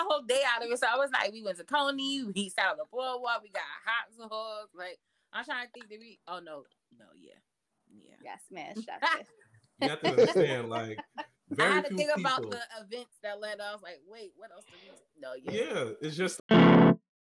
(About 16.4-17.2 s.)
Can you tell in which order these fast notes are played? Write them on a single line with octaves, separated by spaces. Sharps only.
A3 F3 C#3 B3